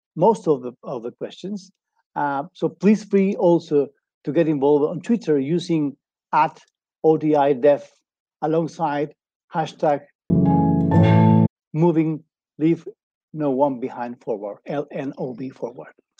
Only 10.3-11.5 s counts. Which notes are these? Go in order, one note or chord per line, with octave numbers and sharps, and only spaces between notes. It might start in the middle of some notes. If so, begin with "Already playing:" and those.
Already playing: F#2 C#3 E3 A3
G#5
A2 E3 A3 A5